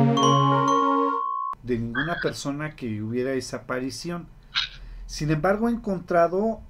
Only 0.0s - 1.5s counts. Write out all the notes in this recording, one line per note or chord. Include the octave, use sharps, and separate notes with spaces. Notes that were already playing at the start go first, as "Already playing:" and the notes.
Already playing: C#3 A#3
C#6
C#4 C6
A#4
C#6
C#4